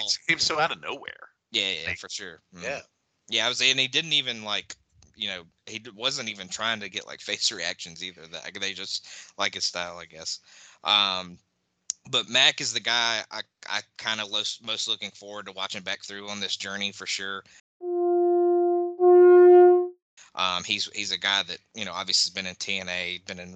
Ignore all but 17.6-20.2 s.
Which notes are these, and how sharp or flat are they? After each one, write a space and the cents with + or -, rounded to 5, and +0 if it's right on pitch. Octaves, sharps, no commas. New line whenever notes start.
F4 +5
F4 +40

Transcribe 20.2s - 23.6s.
Um, he's he's a guy that you know obviously has been in TNA, been in